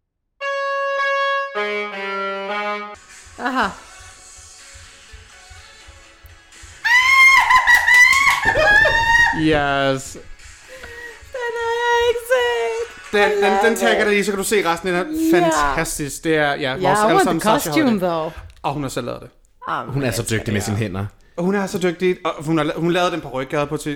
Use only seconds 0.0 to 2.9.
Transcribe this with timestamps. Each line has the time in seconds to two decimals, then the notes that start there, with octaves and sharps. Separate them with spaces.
0.41 C#5
0.97 C#5
1.55 G#3
1.92 G3
2.49 G#3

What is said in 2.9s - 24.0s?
Aha. Yes. Den har jeg ikke set. Den, den, den tagger dig lige, så kan du se resten. Den er fantastisk. Det er, ja, vores I alle sammen Sasha costume, though. Og hun har selv lavet det. Hun er så dygtig med sine hænder. Og hun er så dygtig, og hun, har, hun lavede den på rygade på til,